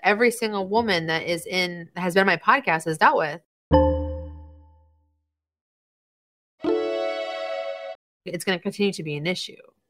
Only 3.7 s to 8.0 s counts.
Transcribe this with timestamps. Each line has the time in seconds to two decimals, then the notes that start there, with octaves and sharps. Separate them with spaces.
3.71 D#2 E3 D4 C5 A5
6.64 D#4 F4 A4 C#5 E5 F#5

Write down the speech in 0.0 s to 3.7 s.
every single woman that is in has been on my podcast has dealt with.